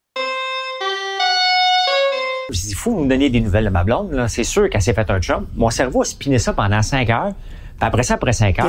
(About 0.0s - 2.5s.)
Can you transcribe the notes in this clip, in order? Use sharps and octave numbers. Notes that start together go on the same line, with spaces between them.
C5
G4
F#5
C#5
C5